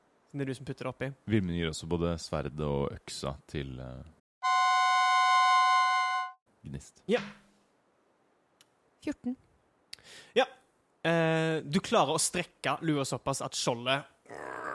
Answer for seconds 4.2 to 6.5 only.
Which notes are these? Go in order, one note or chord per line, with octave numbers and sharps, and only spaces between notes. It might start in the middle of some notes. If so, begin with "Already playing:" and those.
F#5 C6